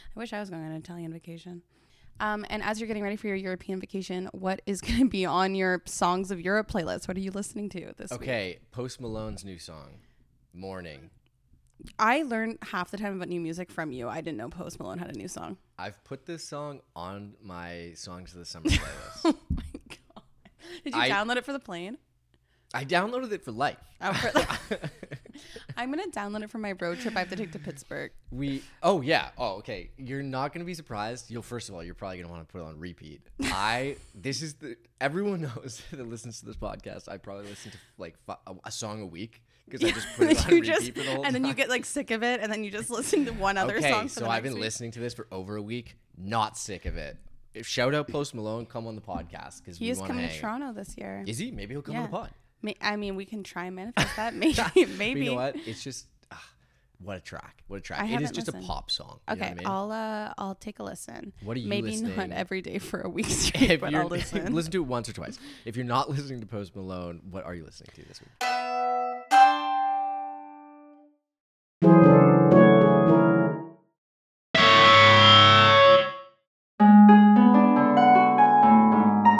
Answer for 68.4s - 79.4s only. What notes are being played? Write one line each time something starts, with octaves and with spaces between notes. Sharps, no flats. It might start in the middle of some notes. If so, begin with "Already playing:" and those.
B3 E5
D4 G5 C6 E6
E3 F#3 E4 G#4 C5
C#3 D4 A4
F#3 A3 E4 F#4 C#5
G#4
D#3 E4 A#4
C#5 E5
G#3
G#4
B3
D4
D3
F#5
F#4
G#5
A2
G#2
A#5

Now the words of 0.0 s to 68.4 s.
I wish I was going on an Italian vacation. Um, and as you're getting ready for your European vacation, what is going to be on your Songs of Europe playlist? What are you listening to this week? Okay, Post Malone's new song, "Mourning." I learned half the time about new music from you. I didn't know Post Malone had a new song. I've put this song on my songs of the summer playlist. Oh my god! Did you I- download it for the plane? I downloaded it for life. Oh, for the- I'm gonna download it for my road trip I have to take to Pittsburgh. We oh yeah oh okay you're not gonna be surprised you'll first of all you're probably gonna want to put it on repeat I this is the everyone knows that listens to this podcast I probably listen to like fi- a, a song a week because I just put it on you repeat just for the whole and then you get like sick of it, and then you just listen to one other okay song. So I've been week. listening to this for over a week not sick of it If- shout out Post Malone come on the podcast because He we is coming hang. to Toronto this year. is he maybe he'll come on the pod I mean, we can try and manifest that. Maybe, But maybe. you know what it's just what a track what a track I it is just a pop song Okay, I mean? I'll uh, I'll take a listen. What are you Maybe not every day for a week straight, but I'll listen. listen to it once or twice. If you're not listening to Post Malone, what are you listening to this week?